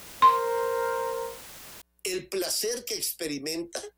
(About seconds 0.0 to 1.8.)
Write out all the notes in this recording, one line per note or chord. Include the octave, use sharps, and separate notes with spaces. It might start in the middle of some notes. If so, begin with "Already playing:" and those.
A#4 C5 C6